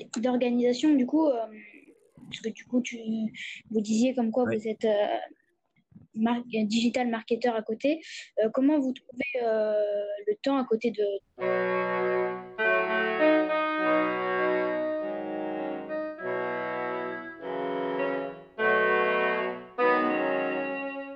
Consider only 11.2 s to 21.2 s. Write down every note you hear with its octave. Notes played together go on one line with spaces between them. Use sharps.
B2 F#3
A2 F#3 A3
A3
D#4
D#4
B2 F#3
D#4
G#2 D#3 F#3
C#4
D#4
B2 F#3 E4
F#2 C#3 E3
C#4
B2 F#3 A3
G#2 D#3 F#3 B3
C#4